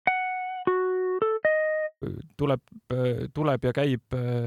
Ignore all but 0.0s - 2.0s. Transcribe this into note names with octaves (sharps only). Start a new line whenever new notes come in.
F#5
F#4
A4
D#5